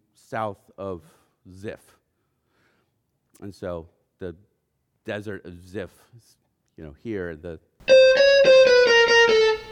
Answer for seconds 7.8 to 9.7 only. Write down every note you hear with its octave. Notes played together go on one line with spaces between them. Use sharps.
C5
C#5
C5
B4
A#4
A#4
A4